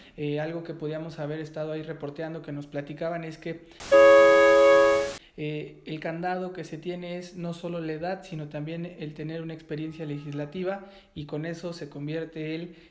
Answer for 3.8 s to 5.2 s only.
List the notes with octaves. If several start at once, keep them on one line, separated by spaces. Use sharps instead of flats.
E4 G#4 C#5